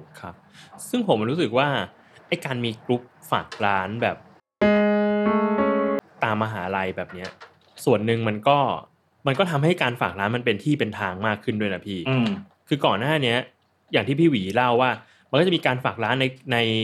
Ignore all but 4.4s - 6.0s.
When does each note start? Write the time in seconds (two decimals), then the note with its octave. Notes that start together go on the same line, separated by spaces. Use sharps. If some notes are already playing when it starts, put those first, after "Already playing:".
4.61 G#3
5.26 A3
5.58 C#4